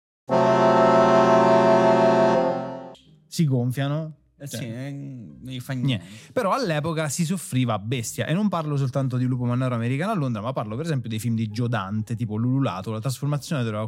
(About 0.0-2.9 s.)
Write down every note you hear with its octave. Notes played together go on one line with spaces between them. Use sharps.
C3 F3 F#3 A3 C4